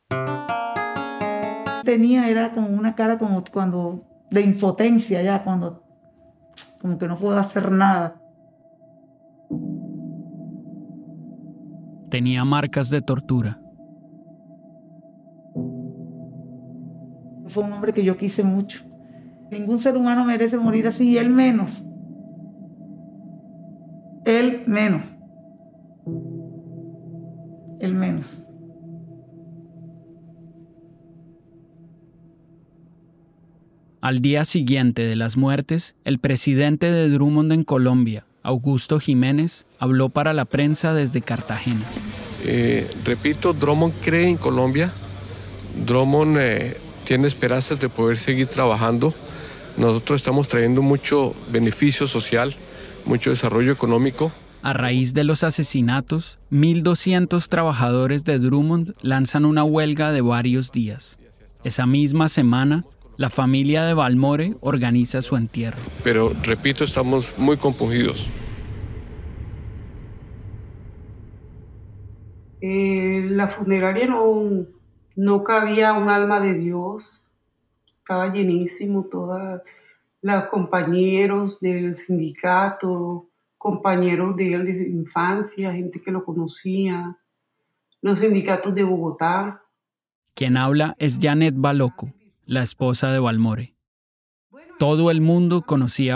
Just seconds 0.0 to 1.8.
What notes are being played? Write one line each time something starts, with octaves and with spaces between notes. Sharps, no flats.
C3
D4
A#3
G#4
C#4
G#3
A3
C#4